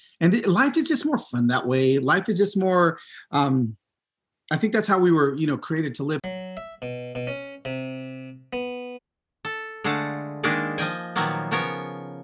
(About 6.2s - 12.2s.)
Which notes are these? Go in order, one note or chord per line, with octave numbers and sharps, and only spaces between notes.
F#3
E5
B2
B2
C#4
C3
B3
A4
D3 G#3 A3 F5 F#5 A5
D#3 G#3 A#3 D4 D#4 D5
F3 D#5 G5 G#5
A#2 D#3 F3 F#3 A#3 B3
C#3 F3 B3 A#4 C#5